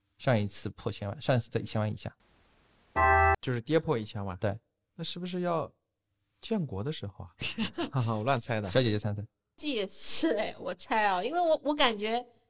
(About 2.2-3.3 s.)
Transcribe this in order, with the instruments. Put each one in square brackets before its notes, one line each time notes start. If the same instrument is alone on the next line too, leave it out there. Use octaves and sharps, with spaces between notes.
[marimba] E2 C6 [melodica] G4 E5 A5